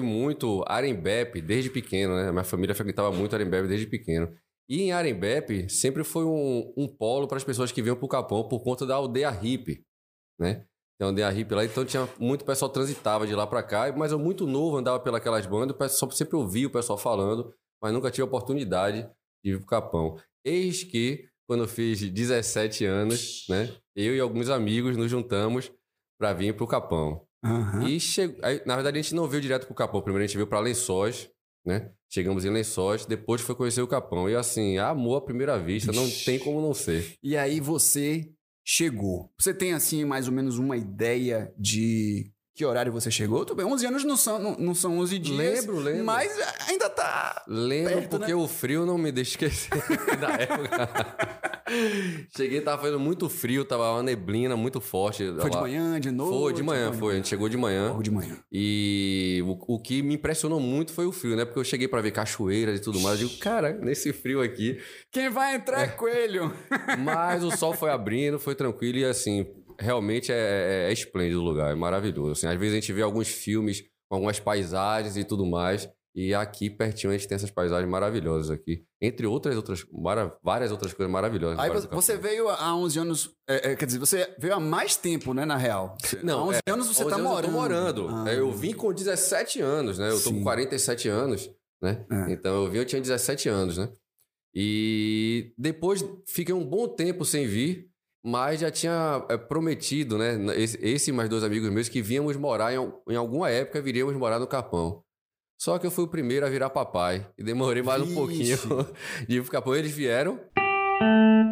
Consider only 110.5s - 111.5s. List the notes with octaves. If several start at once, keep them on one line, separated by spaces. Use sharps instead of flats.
G4
A3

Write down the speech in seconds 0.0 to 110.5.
muito Arembepe desde pequeno, né? Minha família frequentava muito Arembepe desde pequeno. E em Arembepe sempre foi um, um polo para as pessoas que vinham para o Capão por conta da aldeia hippie, né? Tem uma aldeia hippie lá, então tinha muito pessoal transitava de lá para cá, mas eu muito novo andava pelas bandas, o pessoal sempre ouvia o pessoal falando, mas nunca tive a oportunidade de ir para o Capão. Eis que, quando eu fiz 17 anos, né, eu e alguns amigos nos juntamos para vir para o Capão. Uhum. E che... Aí, na verdade a gente não veio direto para o Capão, primeiro a gente veio para Lençóis, né? Chegamos em Lençóis, depois foi conhecer o Capão. E assim, amor à primeira vista, não tem como não ser. E aí você chegou. Você tem, assim, mais ou menos uma ideia de que horário você chegou? Tudo bem, 11 anos não são, não, não são 11 dias. Lembro, lembro. Mas ainda tá. Lembro perto, porque né? o frio não me deixa esquecer da época. Cheguei, tava fazendo muito frio, tava uma neblina muito forte. Foi de manhã, de noite? Foi de manhã, foi. A gente chegou de manhã. Logo de manhã. E o, o que me impressionou muito foi o frio, né? Porque eu cheguei para ver cachoeiras e tudo mais. Eu digo, cara, nesse frio aqui. Quem vai entrar é coelho. Mas o sol foi abrindo, foi tranquilo e assim, realmente é, é, é esplêndido o lugar, é maravilhoso. Assim, às vezes a gente vê alguns filmes com algumas paisagens e tudo mais. E aqui pertinho a gente tem essas paisagens maravilhosas aqui. Entre outras, outras várias outras coisas maravilhosas. Aí você, você veio há 11 anos, é, é, quer dizer, você veio há mais tempo, né, na real. Não, há 11 é, anos você está morando. Eu morando. Ah. eu vim com 17 anos, né? Eu tô Sim. com 47 anos, né? É. Então eu vim, eu tinha 17 anos, né? E depois fiquei um bom tempo sem vir, mas já tinha é, prometido, né? Esse, esse e mais dois amigos meus que víamos morar em, em alguma época, viríamos morar no Capão. Só que eu fui o primeiro a virar papai e demorei mais Vixe. um pouquinho de ficar. Pô, eles vieram,